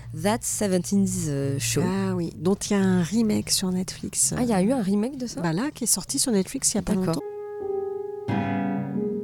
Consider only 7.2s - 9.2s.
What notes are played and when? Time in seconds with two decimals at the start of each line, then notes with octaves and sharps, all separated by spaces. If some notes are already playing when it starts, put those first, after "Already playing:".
Already playing: G#4
7.60 G4
8.28 C#3 G3 B3
8.88 A#3
8.95 G#3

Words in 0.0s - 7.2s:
That 70s euh, Show. Ah oui, dont il y a un remake sur Netflix. Ah, il y a eu un remake de ça? Bah là, qui est sorti sur Netflix il y a pas longtemps.